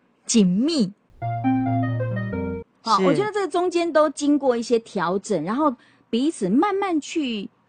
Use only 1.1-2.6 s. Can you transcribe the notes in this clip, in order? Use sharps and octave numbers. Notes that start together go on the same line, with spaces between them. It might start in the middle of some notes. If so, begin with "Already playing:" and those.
A#2 F5
C4 G5
A#2 F5
A#2 D#5
C5
G3
D#5
F2 A#4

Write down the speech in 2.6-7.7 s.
好，我觉得这个中间都经过一些调整，然后彼此慢慢去